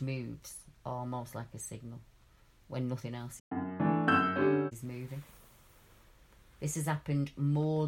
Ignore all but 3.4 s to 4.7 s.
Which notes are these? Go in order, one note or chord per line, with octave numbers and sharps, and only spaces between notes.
F#2
E3 A3 D4
F#2 E6 G6
D3 G3 C#4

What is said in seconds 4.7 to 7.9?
is moving. This has happened more